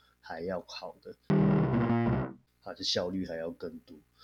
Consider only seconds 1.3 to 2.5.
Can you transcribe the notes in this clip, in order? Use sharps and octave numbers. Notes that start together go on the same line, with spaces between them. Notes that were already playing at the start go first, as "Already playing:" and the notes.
Already playing: D#3 G3
C2
C2
A#2
A#2
C2